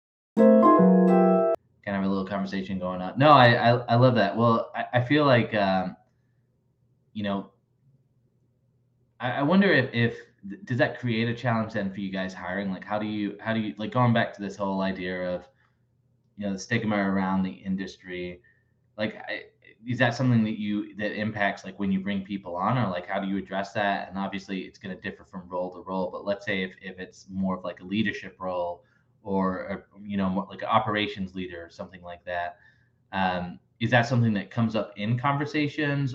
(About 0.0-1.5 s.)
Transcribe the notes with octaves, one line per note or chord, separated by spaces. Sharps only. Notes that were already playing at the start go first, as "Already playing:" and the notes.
A3 C4 A#4 C5 C#5 E5
D#4 F4 G#4 C6
F#3 B4
G4 E5 E6